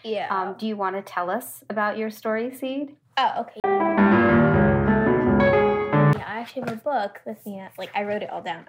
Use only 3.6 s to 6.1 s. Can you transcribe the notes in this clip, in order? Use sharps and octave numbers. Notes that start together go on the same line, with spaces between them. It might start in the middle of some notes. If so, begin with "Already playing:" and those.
G4
E4
G2
A#2
D#2
C#2
A3
B2
C#2
C#5
G#4
D3